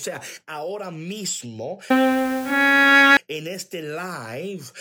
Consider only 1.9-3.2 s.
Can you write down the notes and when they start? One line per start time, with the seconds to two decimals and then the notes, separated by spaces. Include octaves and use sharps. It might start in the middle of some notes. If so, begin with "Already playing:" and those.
Already playing: C4
2.49 C#4